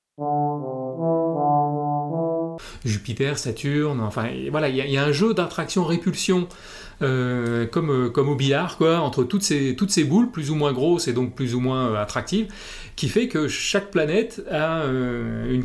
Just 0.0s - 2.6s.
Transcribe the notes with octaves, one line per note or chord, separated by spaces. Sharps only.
D3
C3
E3
D3
D3
E3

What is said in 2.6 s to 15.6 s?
Jupiter, Saturne. Enfin voilà, il y, a un jeu d'attraction-répulsion euh, comme, euh, au billard, quoi, entre toutes ces, toutes ces boules, plus ou moins grosses et donc plus ou moins euh, attractives, qui fait que chaque planète a une